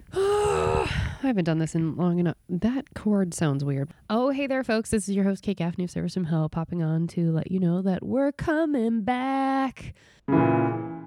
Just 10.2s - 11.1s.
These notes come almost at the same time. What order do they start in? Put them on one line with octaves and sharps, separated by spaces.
C#3 E3 A#2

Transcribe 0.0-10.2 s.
I haven't done this in long enough. That chord sounds weird. Oh, hey there, folks. This is your host, Kate Gaffney of Service from Hell, popping on to let you know that we're coming back.